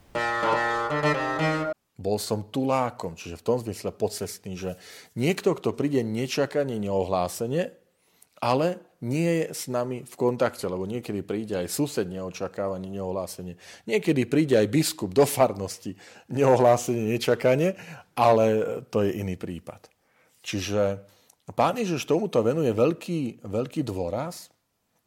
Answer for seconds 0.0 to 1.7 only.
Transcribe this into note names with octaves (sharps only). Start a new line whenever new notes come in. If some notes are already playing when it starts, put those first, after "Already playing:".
A#2
A2
A#2
D3
D3
C3
D#3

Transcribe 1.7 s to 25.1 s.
bol som tulákom, čiže v tom zmysle pocestný, že niekto, kto príde nečakane, neohlásenie, ale nie je s nami v kontakte, lebo niekedy príde aj sused neočakávanie, neohlásenie. Niekedy príde aj biskup do farnosti, neohlásenie, nečakanie, ale to je iný prípad. Čiže pán Ježiš tomuto venuje veľký, veľký dôraz